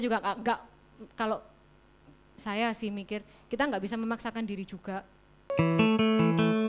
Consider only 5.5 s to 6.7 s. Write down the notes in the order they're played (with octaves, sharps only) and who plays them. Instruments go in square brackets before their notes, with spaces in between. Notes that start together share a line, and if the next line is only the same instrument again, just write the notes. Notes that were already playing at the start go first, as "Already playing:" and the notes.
Already playing: [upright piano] C#5
[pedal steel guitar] E3
A3
A3
E3
A3